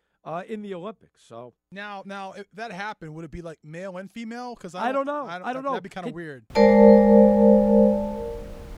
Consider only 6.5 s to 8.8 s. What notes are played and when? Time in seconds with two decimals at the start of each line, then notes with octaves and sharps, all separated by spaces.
6.55 G#3 A#4 C5 D5 A5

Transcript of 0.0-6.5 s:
uh, in the Olympics. So now, now if that happened, would it be like male and female? Because I, don't know. I don't, I don't know. That'd be kind of weird.